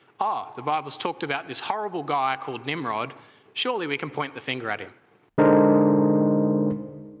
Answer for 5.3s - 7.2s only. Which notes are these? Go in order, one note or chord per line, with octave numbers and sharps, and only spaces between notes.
D3 G#3 D4 D#4 A#4 C5